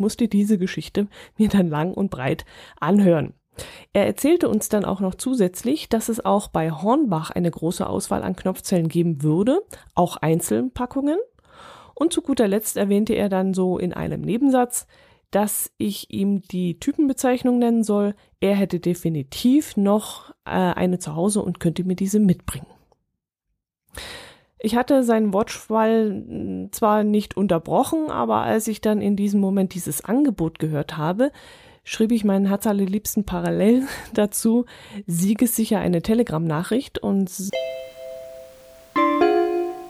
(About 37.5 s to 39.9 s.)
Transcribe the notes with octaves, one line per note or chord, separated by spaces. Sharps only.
C5 E5
D4 E4 D5 C6
F4 G#4 F#5